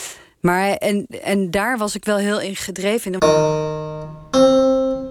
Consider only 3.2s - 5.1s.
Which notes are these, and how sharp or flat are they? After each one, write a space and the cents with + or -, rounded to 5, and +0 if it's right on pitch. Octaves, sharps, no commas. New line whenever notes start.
D#3 -20
C4 +15